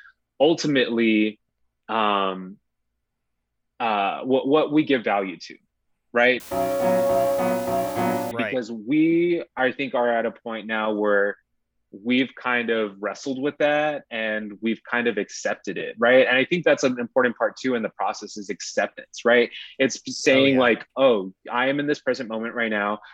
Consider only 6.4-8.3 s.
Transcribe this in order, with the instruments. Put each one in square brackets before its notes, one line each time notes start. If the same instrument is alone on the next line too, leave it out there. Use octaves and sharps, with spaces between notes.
[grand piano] B1 [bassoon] C#4
[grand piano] A#2 F#3 B3
B1
A#2 F#3 B3
[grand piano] B1 [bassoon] C#4
[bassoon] D4
[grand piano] A#2 F#3 B3
[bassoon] D4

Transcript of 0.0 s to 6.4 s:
ultimately um uh what what we give value to right?